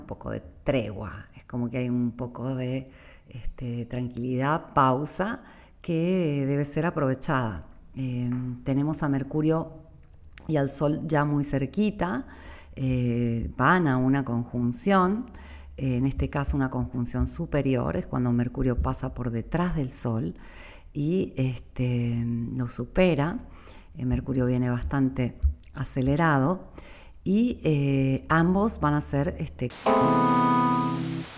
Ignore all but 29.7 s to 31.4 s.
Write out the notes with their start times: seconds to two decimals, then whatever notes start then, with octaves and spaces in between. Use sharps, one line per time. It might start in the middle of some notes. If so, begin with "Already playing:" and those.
29.86 G#3 A3 B3 C4
30.01 C3 E3